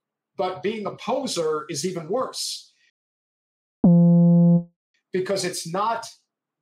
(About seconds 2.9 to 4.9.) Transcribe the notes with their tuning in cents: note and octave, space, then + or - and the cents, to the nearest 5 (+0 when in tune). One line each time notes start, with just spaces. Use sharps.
F3 -30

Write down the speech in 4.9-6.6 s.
because it's not,